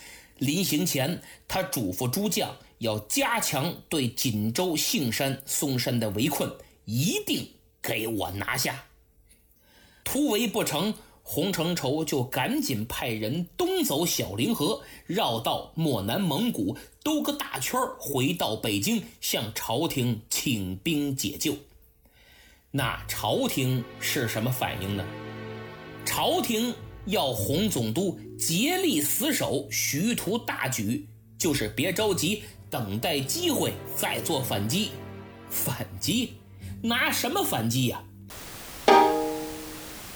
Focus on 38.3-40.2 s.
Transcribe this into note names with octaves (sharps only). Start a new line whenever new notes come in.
D#3 G4 G#4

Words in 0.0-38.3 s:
临行前，他嘱咐诸将要加强对锦州、杏山、松山的围困，一定给我拿下。突围不成，洪承畴就赶紧派人东走小凌河，绕道漠南蒙古，兜个大圈回到北京，向朝廷请兵解救。那朝廷是什么反应呢？朝廷要洪总督竭力死守，徐图大举，就是别着急，等待机会再做反击。反击？拿什么反击呀？